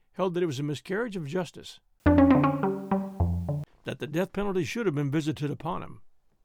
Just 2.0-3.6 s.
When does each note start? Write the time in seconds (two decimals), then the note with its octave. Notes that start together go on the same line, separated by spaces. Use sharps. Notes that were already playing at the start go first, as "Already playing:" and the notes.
2.06 F2 D4
2.18 C#4
2.31 D3 C4
2.44 C#4
2.63 G3
2.91 G3
3.20 F2
3.49 D3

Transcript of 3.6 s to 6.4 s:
that the death penalty should have been visited upon him.